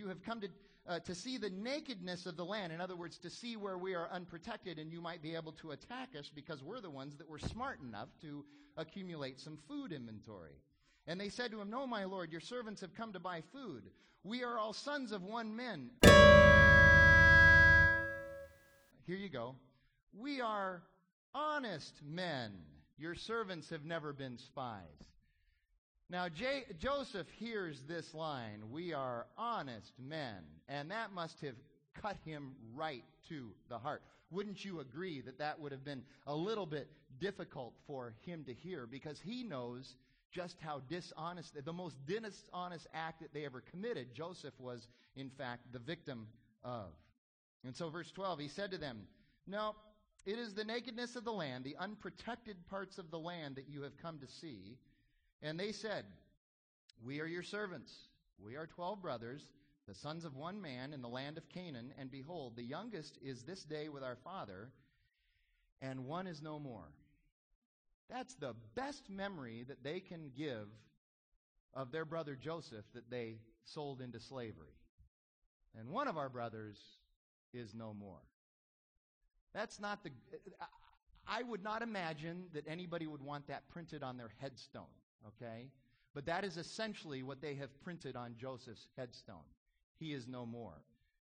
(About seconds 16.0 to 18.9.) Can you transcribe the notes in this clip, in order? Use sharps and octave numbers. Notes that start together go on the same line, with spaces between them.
G1 D#2 G#3 E4 C#5 D5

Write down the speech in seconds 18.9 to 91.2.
Here you go. We are honest men. Your servants have never been spies. Now, J- Joseph hears this line, We are honest men. And that must have cut him right to the heart. Wouldn't you agree that that would have been a little bit difficult for him to hear because he knows just how dishonest, the most dishonest act that they ever committed, Joseph was, in fact, the victim of. And so, verse 12, he said to them, No, it is the nakedness of the land, the unprotected parts of the land that you have come to see. And they said, We are your servants. We are twelve brothers, the sons of one man in the land of Canaan. And behold, the youngest is this day with our father, and one is no more. That's the best memory that they can give of their brother Joseph that they sold into slavery. And one of our brothers is no more. That's not the. I would not imagine that anybody would want that printed on their headstone, okay? But that is essentially what they have printed on Joseph's headstone. He is no more.